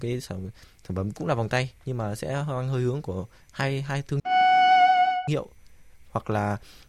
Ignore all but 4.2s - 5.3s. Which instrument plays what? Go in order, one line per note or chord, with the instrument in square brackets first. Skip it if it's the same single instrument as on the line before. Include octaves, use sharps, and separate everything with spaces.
[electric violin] F#5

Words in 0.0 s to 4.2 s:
cái sản, sản phẩm cũng là vòng tay nhưng mà sẽ hơi hướng của hai hai thương